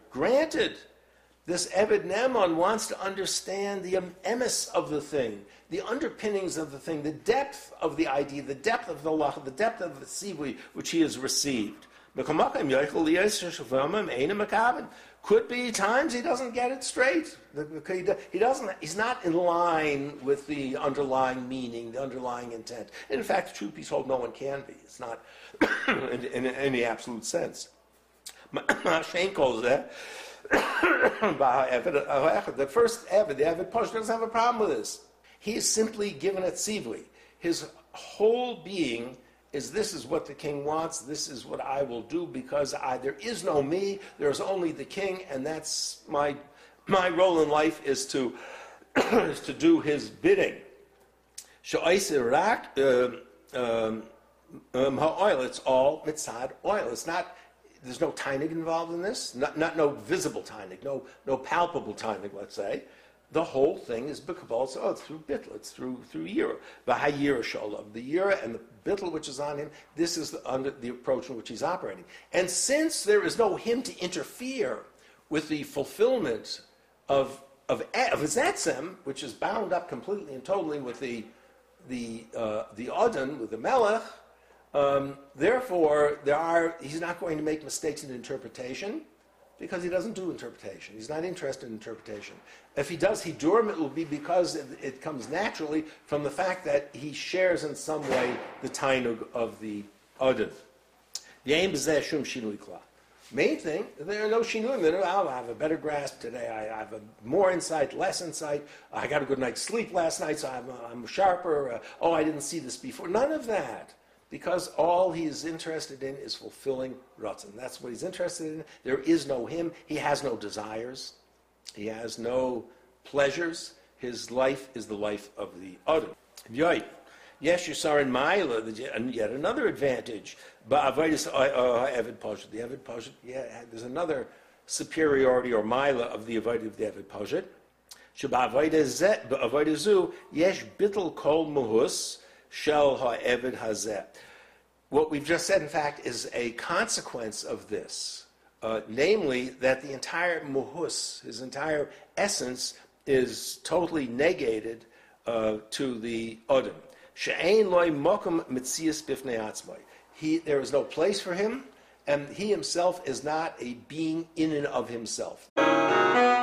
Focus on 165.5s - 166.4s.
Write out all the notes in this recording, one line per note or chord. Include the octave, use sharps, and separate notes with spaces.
A#2 D#3 C#4 D#4 E4
A#2 C#3 G#3 F#4 A#4
B3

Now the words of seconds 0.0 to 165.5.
Granted, this Eved Neman wants to understand the emes of the thing, the underpinnings of the thing, the depth of the idea, the depth of the law, the depth of the sivui which he has received. Could be times he doesn't get it straight. He doesn't. He's not in line with the underlying meaning, the underlying intent. In fact, truth be told, no one can be. It's not in, in, any absolute sense. Shane calls that. The first Evid, the Evid Posh, doesn't have a problem with this. He is simply given a tzivui. His whole being is this is what the king wants, this is what I will do because I, there is no me, there's only the king, and that's my, my role in life is to, is to do his bidding. Um, um, um it's all mitzad oil. It's not, there's no tainig involved in this, not, not no visible tainig, no, no palpable tainig, let's say the whole thing is b'kabal so oh, it's through bitl, it's through through yira. V'hayira shalom, the yira and the bitl which is on him. This is the, under the approach in which he's operating. And since there is no him to interfere with the fulfillment of of, of his etzem, which is bound up completely and totally with the the uh, the adon with the melech. Um, therefore, there are. He's not going to make mistakes in interpretation because he doesn't do interpretation. He's not interested in interpretation. If he does Hidurim, it will be because it, it, comes naturally from the fact that he shares in some way the tainug of the Adon. The aim is there, Shum Shinui. Main thing, there are no Shinuim. Oh, I have a better grasp today. I, I, have more insight, less insight. I got a good night's sleep last night, so I'm, I'm sharper. Uh, oh, I didn't see this before. None of that because all he is interested in is fulfilling Ratzon. That's what he's interested in. There is no him. He has no desires. He has no pleasures. His life is the life of the. Yoy. Yes, Yisar Maila, and yet another advantage. But Avedis uh, uh, Evid Poshet. The Evid Poshet, yeah, there's another superiority or Maila of the Avid of the Evid Poshet. Yesh Bittel Kol Muhus, Shel ha'eved hazeh. What we've just said, in fact, is a consequence of this, uh, namely that the entire muhus, his entire essence, is totally negated uh, to the odom. She'ein loy mokum mitzias bifnei atzmai. He, there is no place for him, and he himself is not a being in and of himself.